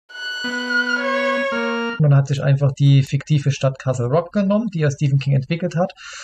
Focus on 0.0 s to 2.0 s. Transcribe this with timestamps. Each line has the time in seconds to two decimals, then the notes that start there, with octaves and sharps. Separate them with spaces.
0.12 F#6
0.44 B3
0.99 C#5
1.52 A#3 F6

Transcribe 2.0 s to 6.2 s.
Man hat sich einfach die fiktive Stadt Castle Rock genommen, die ja Stephen King entwickelt hat,